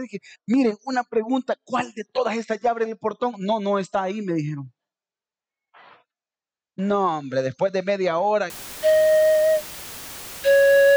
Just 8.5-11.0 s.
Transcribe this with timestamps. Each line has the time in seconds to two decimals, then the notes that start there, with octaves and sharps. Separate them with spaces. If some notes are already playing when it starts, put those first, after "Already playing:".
8.83 D#5
10.45 C#5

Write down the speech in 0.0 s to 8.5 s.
le dije, miren, una pregunta, ¿cuál de todas estas ya abre el portón? No, no está ahí, me dijeron. No, hombre, después de media hora